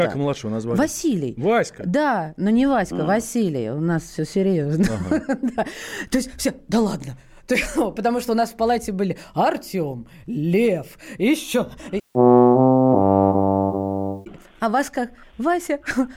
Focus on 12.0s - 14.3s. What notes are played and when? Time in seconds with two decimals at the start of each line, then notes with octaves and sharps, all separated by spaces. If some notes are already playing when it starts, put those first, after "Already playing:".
12.16 B2
12.55 C3
12.95 G2
13.34 G2
13.73 G2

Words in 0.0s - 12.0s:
Как младшего назвали? Василий. Васька. Да, но не Васька, А. Василий. У нас все серьезно. Да. То есть все, да ладно. Потому что у нас в палате были Артем, Лев, еще.